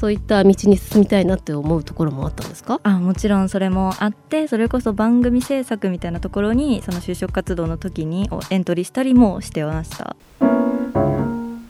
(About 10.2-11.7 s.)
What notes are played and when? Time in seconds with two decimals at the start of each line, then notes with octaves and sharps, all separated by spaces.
10.41 A#3 B3 C#4 E4
10.94 G1 C#2 E4 C#5
11.19 A#3